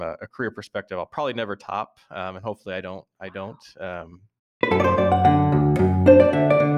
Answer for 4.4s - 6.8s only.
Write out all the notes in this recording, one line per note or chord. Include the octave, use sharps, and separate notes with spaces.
B4
F#2 A4
D5
C5
F#2 D5
F#5
D3 F#5
D2
F#2
D4 C5
D5
D3 E5
D5
D3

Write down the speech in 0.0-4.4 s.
a, a, career perspective, I'll probably never top, um, and hopefully I don't. I don't. Um,